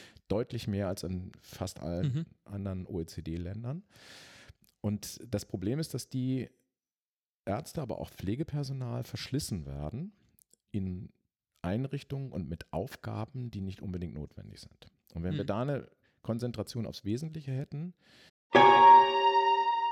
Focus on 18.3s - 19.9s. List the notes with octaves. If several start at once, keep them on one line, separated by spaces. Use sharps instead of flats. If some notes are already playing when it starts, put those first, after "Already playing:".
G4 C#5 G#5 A#5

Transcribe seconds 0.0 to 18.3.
deutlich mehr als in fast allen mhm. anderen OECD-Ländern. Und das Problem ist, dass die Ärzte, aber auch Pflegepersonal verschlissen werden in Einrichtungen und mit Aufgaben, die nicht unbedingt notwendig sind. Und wenn mhm. wir da eine Konzentration aufs Wesentliche hätten,